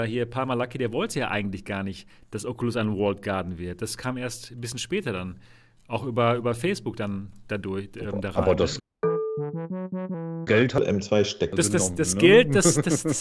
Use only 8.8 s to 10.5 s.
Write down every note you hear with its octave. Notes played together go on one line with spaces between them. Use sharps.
E3 A4
D3
E3
F#3
F#3
F#3
E3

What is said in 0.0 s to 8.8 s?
hier, Palmer Lucky, der wollte ja eigentlich gar nicht, dass Oculus ein Walled Garden wird. Das kam erst ein bisschen später dann, Auch über, über Facebook dann dadurch. Ähm, da aber das ne?